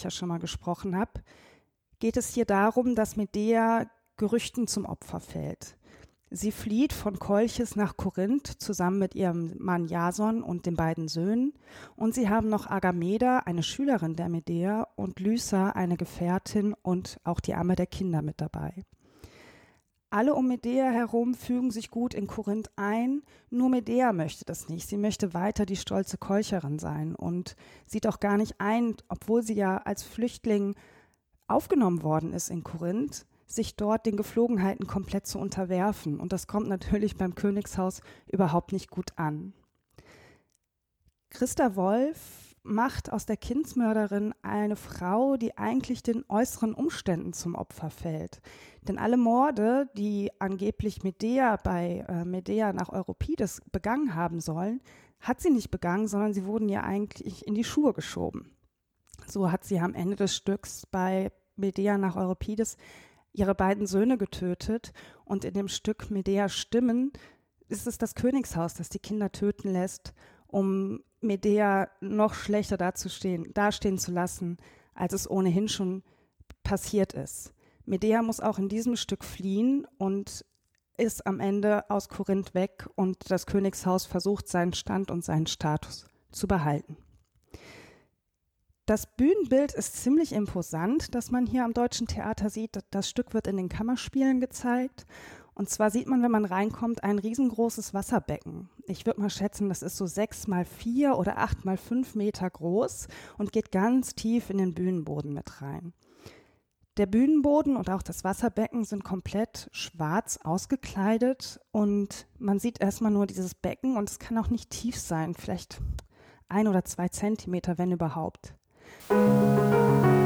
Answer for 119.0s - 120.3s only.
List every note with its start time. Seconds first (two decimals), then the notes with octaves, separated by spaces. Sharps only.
119.10 G#3 B4
119.26 C#3
119.41 C#3
119.57 G#3
119.72 G#3 A#4
119.88 C#3
120.03 C#3 F#4